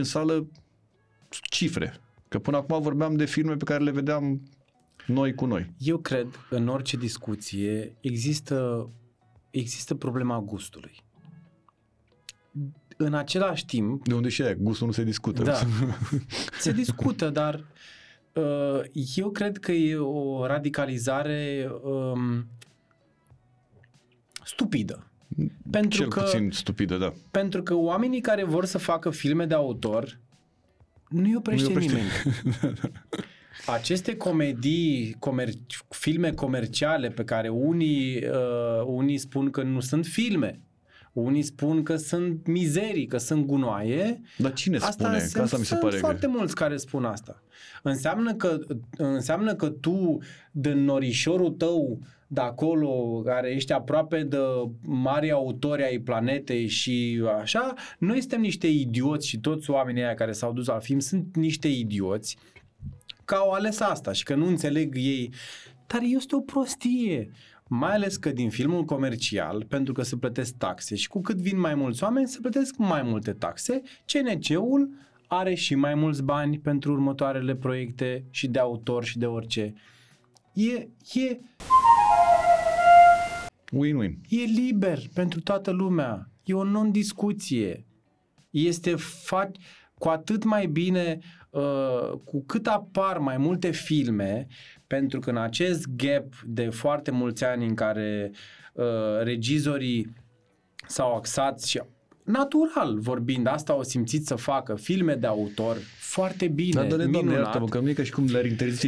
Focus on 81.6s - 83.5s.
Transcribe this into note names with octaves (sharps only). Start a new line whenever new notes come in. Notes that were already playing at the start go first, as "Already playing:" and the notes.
C6
A#5
G#5
F5
F5
E5
F5
E5
E5
F5